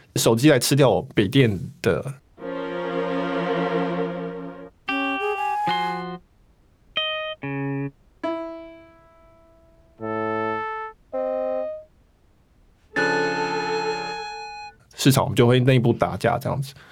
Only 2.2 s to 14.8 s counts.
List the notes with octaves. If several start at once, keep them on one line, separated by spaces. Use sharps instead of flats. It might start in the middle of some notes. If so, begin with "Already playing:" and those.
F3 C#4 A#4
C#4 G4
G#4
G#5
F3 F#4 C6
D#5
C#3
E4
A2 A4
C4 D#5
C#3 F3 D4 A4 G#5 F#6 A6